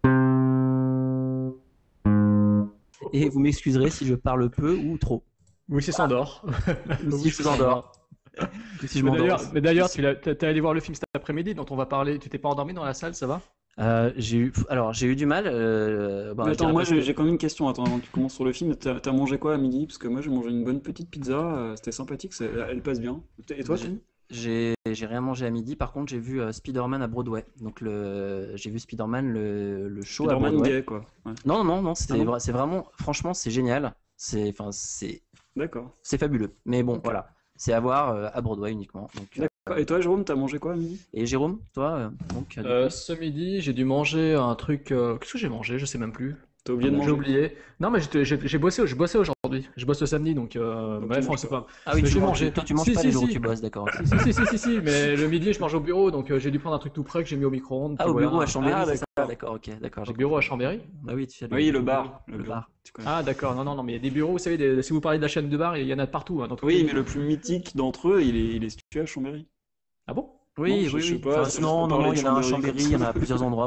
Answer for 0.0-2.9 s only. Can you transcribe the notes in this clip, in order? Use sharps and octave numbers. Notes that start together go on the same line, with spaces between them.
C3
G#2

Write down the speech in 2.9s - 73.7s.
et vous m'excuserez si je parle peu ou trop. Oui, c'est s'endort. Ou si je vous endors. Ou si je Mais m'endors. d'ailleurs, tu t'es allé voir le film cet après-midi dont on va parler. Tu t'es pas endormi dans la salle, ça va? Euh, j'ai eu, alors j'ai eu du mal. Euh, bon, attends, moi j'ai quand même une question. Attends, avant que tu commences sur le film, t'as mangé quoi à midi? Parce que moi j'ai mangé une bonne petite pizza, euh, c'était sympathique, elle passe bien. Et toi, Tony J'ai j'ai rien mangé à midi. Par contre, j'ai vu euh, Spider-Man à Broadway. Donc le, j'ai vu Spider-Man le, le show à Spider-Man Broadway. gay, quoi. Ouais. Non, non, non, c'est Ah non vra- c'est vraiment, franchement, c'est génial. C'est, enfin, c'est, D'accord. c'est fabuleux. Mais bon, voilà, c'est à voir euh, à Broadway uniquement. Donc, euh, D'accord. Et toi, Jérôme, t'as mangé quoi à midi? Et Jérôme, toi, euh, donc, euh, Ce midi, j'ai dû manger un truc. euh, Qu'est-ce que j'ai mangé? Je sais même plus. T'as oublié de J'ai manger. oublié. Non, mais j'ai j'ai bossé, je bossais aujourd'hui. Je bosse le samedi, donc euh, Donc, bref, sait pas. Ah oui, Mais tu j'ai manges, toi tu manges Si, pas si, les jours si. où tu bosses, d'accord. Si, si, si, si, si, mais le midi, je mange au bureau, donc euh, j'ai dû prendre un truc tout prêt que j'ai mis au micro-ondes. Ah, au voilà. bureau à Chambéry, Ah, c'est ça D'accord, ok, d'accord. J'ai le bureau à Chambéry. Ah oui, tu fais Oui, le bar. Le bar. Ah, d'accord. Non, non, non, mais il y a des bureaux, vous savez, des- si vous parlez de la chaîne de bar, il y en a de partout. Hein, Oui, mais le plus mythique d'entre eux, il est, il est situé à Chambéry. Ah bon? Oui, Non, oui, je- sais pas, Enfin, non, non, non, il y en a un à Chambéry il y en a à plusieurs endroits.